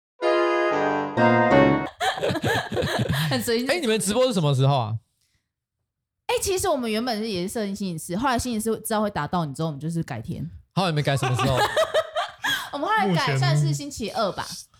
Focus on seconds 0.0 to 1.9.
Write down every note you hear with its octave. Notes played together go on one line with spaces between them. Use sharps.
F4 G#4 B4 D#5
G2 D3 G5
A#2 A#3 B3 C5 D#5 F5 A#5
C#2 D3 D#3 A3 C#4 F#4 C#5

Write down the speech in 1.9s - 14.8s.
很随性。哎，你们直播是什么时候啊？哎，其实我们原本是也是设定星期四，后来星期四知道会打到你之后，我们就是改天。后来没改什么时候？我们后来改算是星期二吧。